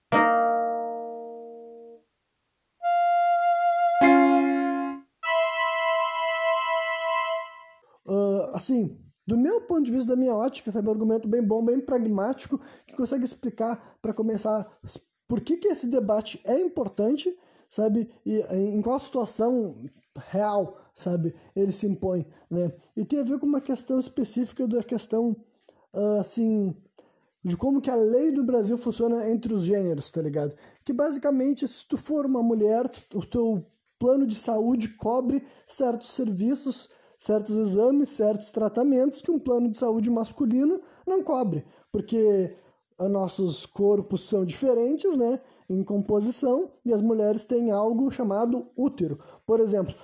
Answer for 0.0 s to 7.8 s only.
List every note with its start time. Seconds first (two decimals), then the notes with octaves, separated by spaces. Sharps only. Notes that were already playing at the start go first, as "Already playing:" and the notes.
0.12 A#3 D#4 A#4
2.83 F5
4.01 C#4 F4 C7
5.23 E5 B5 C6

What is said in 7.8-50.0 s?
uh, assim, do meu ponto de vista, da minha ótica, sabe, um argumento bem bom, bem pragmático, que consegue explicar, para começar, por que, que esse debate é importante, sabe, e em qual situação real sabe? Ele se impõe, né? E tem a ver com uma questão específica da questão, uh, assim, de como que a lei do Brasil funciona entre os gêneros, tá ligado? Que basicamente, se tu for uma mulher, o teu plano de saúde cobre certos serviços, certos exames, certos tratamentos que um plano de saúde masculino não cobre, porque nossos corpos são diferentes, né? Em composição e as mulheres têm algo chamado útero, por exemplo.